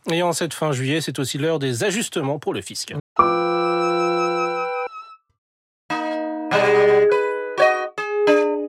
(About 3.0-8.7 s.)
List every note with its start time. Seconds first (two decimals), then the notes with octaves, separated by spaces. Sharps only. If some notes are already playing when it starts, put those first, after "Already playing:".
3.19 F3 B4 G5 D6 E6
5.90 A#3 D#4
6.51 B2 G3 G#3
7.11 B4
7.58 F#4 C#5 D#5
7.98 G#4
8.27 D4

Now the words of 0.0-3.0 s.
Et en cette fin juillet, c'est aussi l'heure des ajustements pour le fisc.